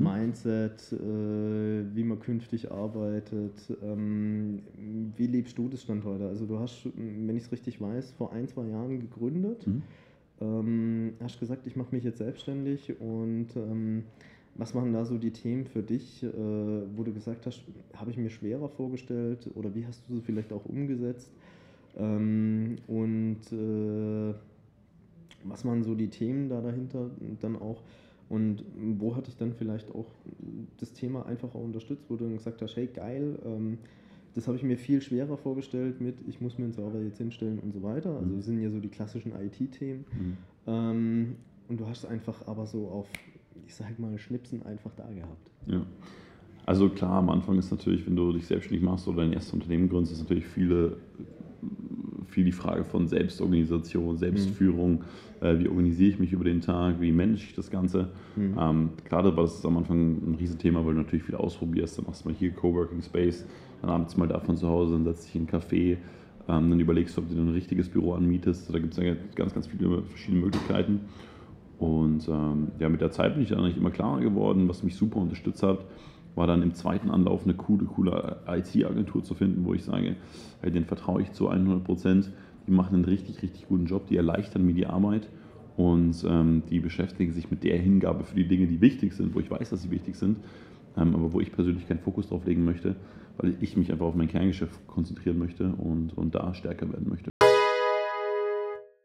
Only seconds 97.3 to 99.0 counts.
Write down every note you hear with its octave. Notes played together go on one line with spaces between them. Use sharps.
G#4 B4 D#5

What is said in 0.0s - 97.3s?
Mindset, äh, wie man künftig arbeitet. Ähm, wie lebst du das Stand heute? Also du hast, wenn ich es richtig weiß, vor ein, zwei Jahren gegründet. Mhm. Ähm, hast gesagt, ich mache mich jetzt selbstständig und was waren da so die Themen für dich, äh, wo du gesagt hast, habe ich mir schwerer vorgestellt oder wie hast du sie vielleicht auch umgesetzt? Ähm, und äh, was waren so die Themen da dahinter dann auch? Und wo hatte ich dann vielleicht auch das Thema einfach auch unterstützt, wo du dann gesagt hast, hey geil, ähm, das habe ich mir viel schwerer vorgestellt mit, ich muss mir einen Server jetzt hinstellen und so weiter. Also mhm. das sind ja so die klassischen IT-Themen. Mhm. Ähm, und du hast es einfach aber so auf ich sag mal, Schnipsen einfach da gehabt. Ja. Also klar, am Anfang ist natürlich, wenn du dich selbstständig machst oder dein erstes Unternehmen gründest, ist natürlich viele, viel die Frage von Selbstorganisation, Selbstführung. Mhm. Äh, wie organisiere ich mich über den Tag? Wie manage ich das Ganze? Mhm. Ähm, klar, war das am Anfang ein Riesenthema, weil du natürlich viel ausprobierst. Dann machst du mal hier Coworking Space, dann abends mal da von zu Hause, dann setzt dich in einen Café. Ähm, dann überlegst du, ob du dir ein richtiges Büro anmietest. Da gibt es ja ganz, ganz viele verschiedene Möglichkeiten. Und ähm, ja, mit der Zeit bin ich dann eigentlich immer klarer geworden. Was mich super unterstützt hat, war dann im zweiten Anlauf eine coole, coole IT-Agentur zu finden, wo ich sage, hey, denen vertraue ich zu 100 Prozent. Die machen einen richtig, richtig guten Job, die erleichtern mir die Arbeit und ähm, die beschäftigen sich mit der Hingabe für die Dinge, die wichtig sind, wo ich weiß, dass sie wichtig sind, ähm, aber wo ich persönlich keinen Fokus drauf legen möchte, weil ich mich einfach auf mein Kerngeschäft konzentrieren möchte und, und da stärker werden möchte.